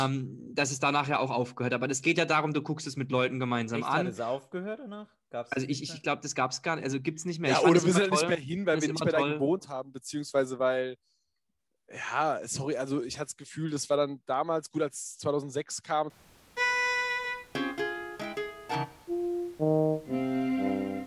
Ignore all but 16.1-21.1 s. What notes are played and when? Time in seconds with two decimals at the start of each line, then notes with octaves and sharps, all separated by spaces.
16.58 B4
17.55 C4 C#4 F4 G4 G#4
17.78 F4 G#4
18.19 G#3 E4 G5
18.37 G#4
18.69 C#3 E3 D#4 A#4 F#5 A5
19.09 F4
19.60 D#3
20.08 C3 C4 F5
20.58 G2